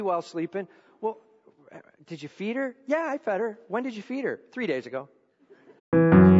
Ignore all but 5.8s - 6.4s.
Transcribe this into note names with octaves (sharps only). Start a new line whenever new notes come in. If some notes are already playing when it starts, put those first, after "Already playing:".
E3
F#2